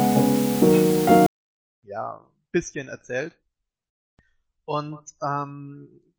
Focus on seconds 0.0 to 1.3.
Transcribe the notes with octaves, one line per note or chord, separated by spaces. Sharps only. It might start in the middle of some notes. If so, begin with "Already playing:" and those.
Already playing: C#3 G#3 B3 F#5
C#3 G#3 B3
D#3 F#3 A#3
D#3 F#3 A#3 F5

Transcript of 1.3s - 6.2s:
ja ein bisschen erzählt und ähm,